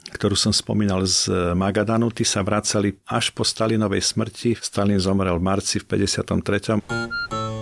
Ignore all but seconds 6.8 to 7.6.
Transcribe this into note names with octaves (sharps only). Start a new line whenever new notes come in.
A#2 F6
F6
A2 E6